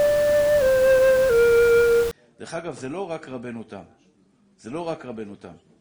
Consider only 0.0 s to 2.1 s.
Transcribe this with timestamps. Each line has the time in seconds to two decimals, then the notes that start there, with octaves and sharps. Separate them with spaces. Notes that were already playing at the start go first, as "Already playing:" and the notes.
Already playing: D5
0.61 C5
1.30 A#4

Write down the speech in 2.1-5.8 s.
דרך אגב, זה לא רק רבנו תם. זה לא רק רבנו תם.